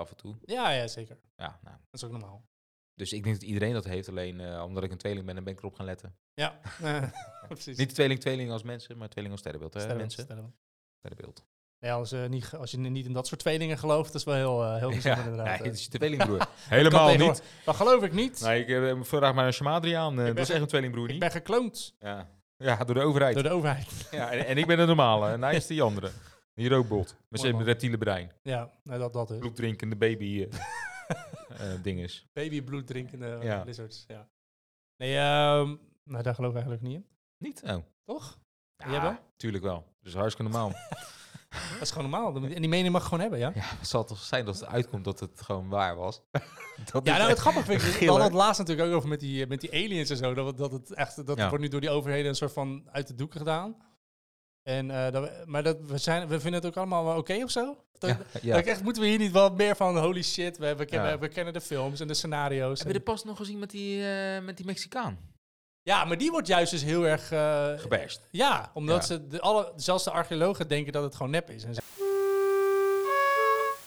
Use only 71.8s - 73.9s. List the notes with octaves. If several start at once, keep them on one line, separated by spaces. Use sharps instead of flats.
G4
C#5
A4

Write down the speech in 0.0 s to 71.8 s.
af en toe. ja, ja, zeker. Ja, nou. Dat is ook normaal. Dus ik denk dat iedereen dat heeft, alleen eh, omdat ik een tweeling ben, dan ben ik erop gaan letten. Ja, precies. Niet tweeling, tweeling als mensen, maar tweeling als sterrenbeeld, hè, Sterrenbeeld, mensen? sterrenbeeld. Sterrenbeeld. Ja, als, eh, niet, als je niet in dat soort tweelingen gelooft, dat is wel heel, eh, heel bijzonder Ja, inderdaad. nee, het eh. is je tweelingbroer. Helemaal tegenwoordig- niet. Dat geloof ik niet. Nee, ik heb vandaag maar een Shamadriaan. ben dat is echt een tweelingbroer ik niet. ben gekloond Ja. ja, door de overheid. door de overheid. Ja, en, en ik ben de normale en hij is die andere. Die rookbot. Met zijn reptiele brein. Ja, nou, dat, dat is. Bloeddrinkende baby eh eh, dinges. Babybloed drinkende Ja. lizards, ja. Nee, ehm, nou, daar geloof ik eigenlijk niet in. Niet? Oh. Toch? Ja, Jij wel? Tuurlijk wel. Dus hartstikke normaal. Dat is gewoon normaal. En die mening mag je gewoon hebben, ja? ja, het zal toch zijn dat het uitkomt dat het gewoon waar was. dat Ja, nou, het echt grappige vind ik, we hadden het laatst natuurlijk ook over met die, met die aliens en zo. Dat, dat het echt, dat Ja. wordt nu door die overheden een soort van uit de doeken gedaan. En, eh, dat we- maar dat, we, zijn, we vinden het ook allemaal wel oké of zo? Dat, Ja, ja. echt, moeten we hier niet wel meer van holy shit, we, we, kennen, Ja. we kennen de films en de scenario's. Heb je en- de pas nog gezien met die, eh, met die Mexicaan? Ja, maar die wordt juist dus heel erg... eh, Gebashed. ja, omdat Ja. ze, de, alle, zelfs de archeologen denken dat het gewoon nep is en zo.